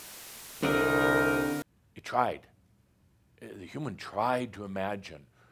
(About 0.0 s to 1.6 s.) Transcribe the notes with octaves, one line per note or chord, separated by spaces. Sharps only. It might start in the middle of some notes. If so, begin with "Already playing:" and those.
C2 D3 D#4 A#4 D5